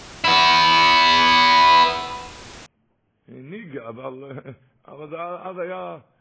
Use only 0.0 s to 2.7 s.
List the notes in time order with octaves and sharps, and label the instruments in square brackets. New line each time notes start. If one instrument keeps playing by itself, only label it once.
[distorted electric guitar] B3 E4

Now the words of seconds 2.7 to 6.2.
הוא ניגע, אבל, אבל אז היה